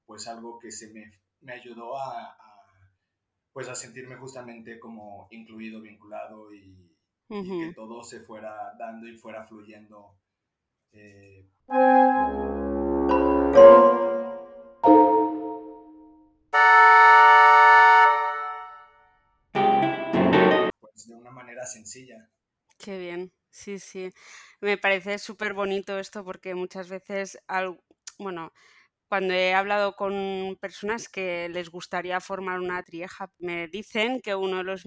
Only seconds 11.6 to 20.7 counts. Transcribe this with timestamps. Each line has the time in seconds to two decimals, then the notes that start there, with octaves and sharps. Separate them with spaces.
11.71 C4 G#5
12.18 C#2
13.09 C5 B5
13.53 F3 A#3 B3 G#4 C#5 C6
14.84 D#4 A4 C5 F5 A#5
16.54 A4 D5 F#5 A#5
19.55 C#2 G#3 G4
19.82 E4
20.13 F#2 A#2 C#3 F#3 A3 C4
20.33 D#4 F#4 G4 A4 A#4 C#5
20.51 D#5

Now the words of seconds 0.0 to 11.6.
pues algo que se me, me ayudó a, pues a sentirme justamente como incluido, vinculado y, que todo se fuera dando y fuera fluyendo eh,